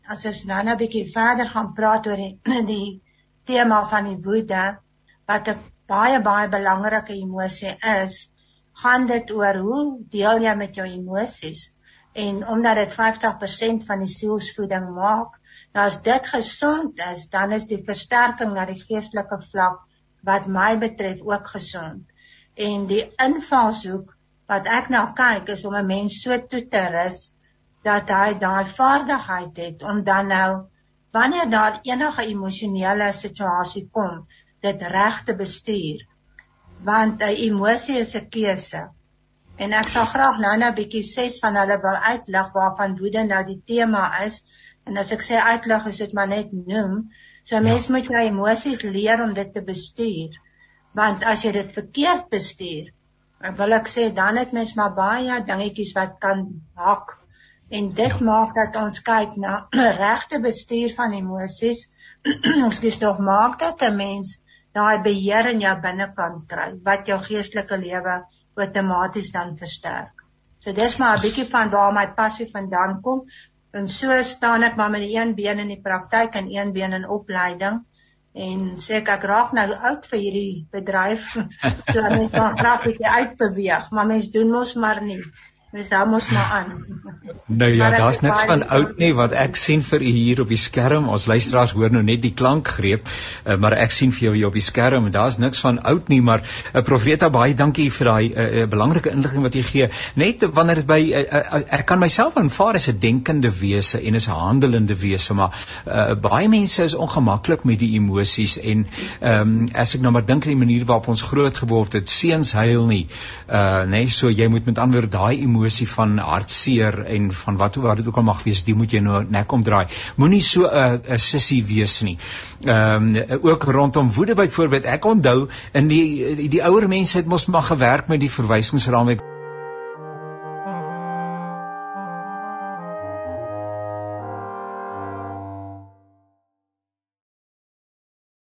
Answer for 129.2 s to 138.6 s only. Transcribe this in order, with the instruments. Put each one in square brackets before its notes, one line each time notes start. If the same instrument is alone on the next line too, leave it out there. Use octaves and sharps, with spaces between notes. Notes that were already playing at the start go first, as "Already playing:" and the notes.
Already playing: [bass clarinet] D3 [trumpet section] C4 G4 A#4
[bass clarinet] D#3 [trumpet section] D#4 G4 D5 G5
[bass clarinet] D3
D#3
D#3
G3
F3
D#3
F3
[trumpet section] D4 G#4 D5 G5
[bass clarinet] G3
F3
G3
G#3
G3
[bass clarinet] F3 [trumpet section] D#4 G#4 D#5
[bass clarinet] G2
F2
A#2
G#2
[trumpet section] G3 A#3 D4 G4 C5
[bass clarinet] G2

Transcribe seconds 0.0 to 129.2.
as ons nou nou 'n bietjie verder gaan praat oor die, die tema van die woede wat 'n baie baie belangrike emosie is, gaan dit oor hoe deel jy met jou emosies en omdat dit 50% van die sielsvoeding maak, nou as dit gesond is, dan is die versterking na die geestelike vlak wat my betref ook gesond. En die invalshoek wat ek nou kyk is om 'n mens so toe te rus dat hy daai vaardigheid het om dan nou wanneer daar enige emosionele situasie kom, dit reg te bestuur want 'n emosie is 'n keuse en ek sal graag nou-nou 'n bietjie ses van hulle wil uitlig waarvan woede nou die tema is en as ek sê uitlig is dit maar net noem so mens ja. moet jou emosies leer om dit te bestuur want as jy dit verkeerd bestuur wil ek sê dan het mens maar baie dingetjies wat kan hak en dit ja. maak dat ons kyk na regte bestuur van emosies ons kies tog maak dat 'n mens daai beheer in jou binnekant kry wat jou geestelike lewe outomaties dan versterk. So dis maar 'n bietjie van waar my passie vandaan kom. En so staan ek maar met een been in die praktyk en een been in opleiding en sê ek ek raak nou oud vir hierdie bedryf. So mens kan graag bietjie uitbeweeg, maar mens doen mos maar nie. Dis hom ons maar aan. Nou ja, daar's niks van oud nie wat ek sien vir u hier op die skerm. Ons luisteraars hoor nou net die klankgreep, uh, maar ek sien vir jou hier op die skerm en daar's niks van oud nie, maar uh, Profeta baie dankie vir daai uh, uh, belangrike inligting wat jy gee. Net wanneer dit by uh, uh, ek kan myself aanvaar as 'n denkende wese en as 'n handelende wese, maar uh, baie mense is ongemaklik met die emosies en ehm um, as ek nou maar dink aan die manier waarop ons groot geword het, seuns huil nie. Uh nee, so jy moet met ander daai emosie van hartseer en van wat wat dit ook al mag wees, die moet jy nou nek omdraai. Moenie so 'n 'n sissie wees nie. Ehm um, ook rondom woede byvoorbeeld. Ek onthou in die die, die ouer mense het mos maar gewerk met die verwysingsraamwerk